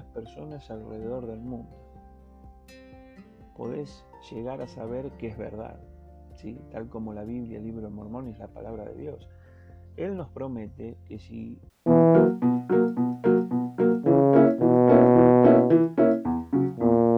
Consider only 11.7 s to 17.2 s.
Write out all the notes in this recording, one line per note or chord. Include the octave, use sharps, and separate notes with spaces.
B2 E3
F#3 A#3
B2
F#3 A#3
B2
F#3 A#3
B2
F#3 A#3
C#3 E3
A#3 C#4 E4
B2 E3
A#3 C#4 E4
E3
A#3 C#4 E4
E3
A#3 C#4 E4
E2
C#3 F#3
E2 A#2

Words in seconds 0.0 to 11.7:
personas alrededor del mundo. Podés llegar a saber que es verdad, ¿sí? tal como la Biblia, el libro de Mormón es la palabra de Dios. Él nos promete que si